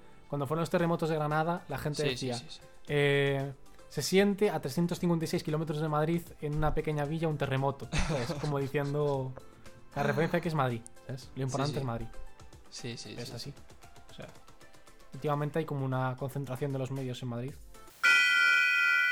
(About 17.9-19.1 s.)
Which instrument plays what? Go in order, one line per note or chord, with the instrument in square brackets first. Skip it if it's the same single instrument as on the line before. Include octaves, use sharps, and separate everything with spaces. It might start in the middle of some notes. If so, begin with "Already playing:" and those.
[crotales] F6 F#6 B6 D7 D#7 G7